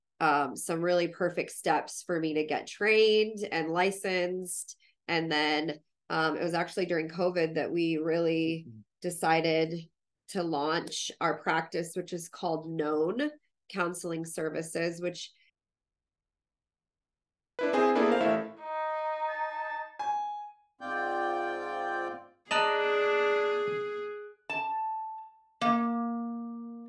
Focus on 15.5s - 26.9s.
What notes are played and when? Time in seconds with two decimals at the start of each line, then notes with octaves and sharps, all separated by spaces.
17.59 D4 E4 B4
17.73 C4 E4 G#4 C5 G#5
17.95 A#3 B3 D4 E4 G#4 A4
18.09 A#4 C5 F5
18.21 A1 A3 E4 E5
18.61 D#4
19.29 A5
19.99 G#5
20.81 G#2 C4 F4 D5 G5 G6
22.51 D4 G#4 D#5 A5 A#5 F#6 D7 F#7
24.50 A5
25.61 A#3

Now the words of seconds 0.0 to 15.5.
um, some really perfect steps for me to get trained and licensed. And then um, it was actually during COVID that we really mm-hmm. decided to launch our practice, which is called Known Counseling Services, which